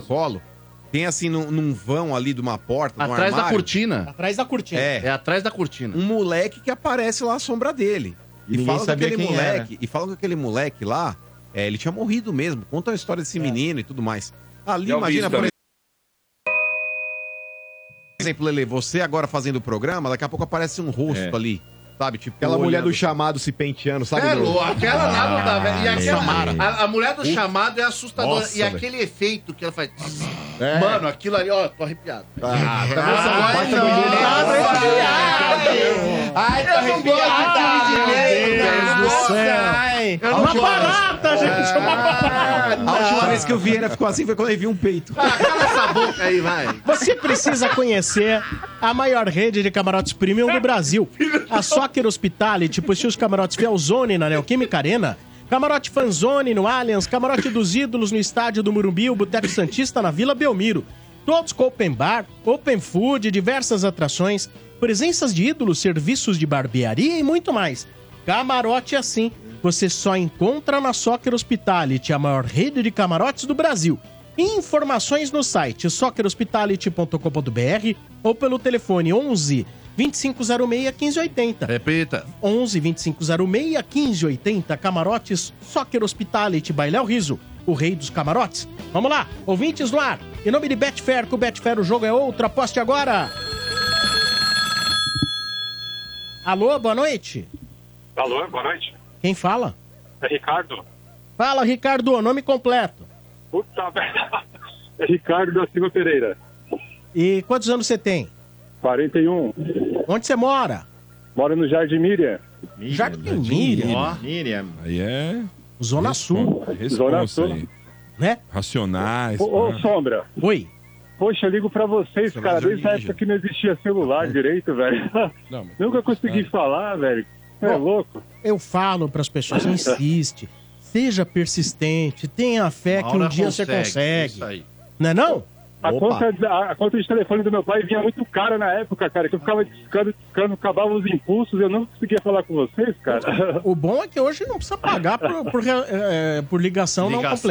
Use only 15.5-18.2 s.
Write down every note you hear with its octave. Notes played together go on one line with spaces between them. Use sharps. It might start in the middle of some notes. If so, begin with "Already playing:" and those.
C5 D#5 B5 D#7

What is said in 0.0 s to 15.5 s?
no colo, tem assim num, num vão ali de uma porta, num Atrás da armário, cortina. Atrás da cortina. É. É atrás da cortina. um moleque que aparece lá à sombra dele. E E, ninguém falam que sabia aquele quem moleque, e falam que aquele moleque lá, é, ele tinha morrido mesmo. Conta a história desse menino e tudo mais. Ali, imagina, por também.